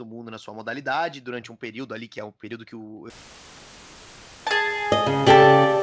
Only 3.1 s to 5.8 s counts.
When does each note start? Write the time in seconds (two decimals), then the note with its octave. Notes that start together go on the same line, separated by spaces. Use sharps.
4.47 G#4 A5
4.92 D#5
5.06 C#3
5.26 C#3 G4 A4 D5 A5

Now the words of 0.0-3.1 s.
do mundo na sua modalidade, durante um período ali, que é o período que o